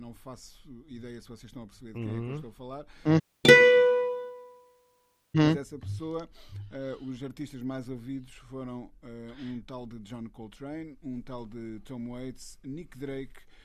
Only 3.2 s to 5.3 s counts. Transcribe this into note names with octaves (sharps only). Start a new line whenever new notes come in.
B4 D6